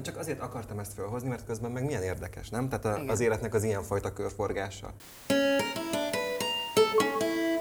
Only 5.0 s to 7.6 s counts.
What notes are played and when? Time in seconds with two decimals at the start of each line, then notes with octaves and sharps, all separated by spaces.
5.30 C#4
5.59 A#4
5.76 E4
5.93 D4
6.13 B4
6.40 A#5
6.77 A4
7.00 C#4
7.21 E4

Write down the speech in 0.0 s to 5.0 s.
csak azért akartam ezt felhozni, mert közben meg milyen érdekes, nem? Tehát a, az életnek az ilyenfajta körforgása.